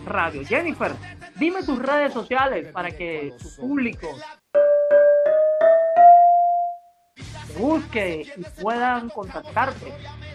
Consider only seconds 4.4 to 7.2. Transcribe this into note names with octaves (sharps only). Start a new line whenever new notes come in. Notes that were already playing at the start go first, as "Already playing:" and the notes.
D5
D5
D#5
E5
F5